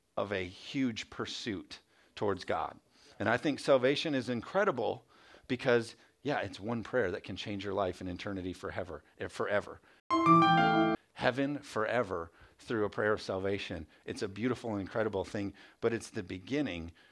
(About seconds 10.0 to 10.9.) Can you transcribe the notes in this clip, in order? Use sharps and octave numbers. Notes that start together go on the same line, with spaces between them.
E4 C6
E3 D6
E3 G5
A3 F5
E4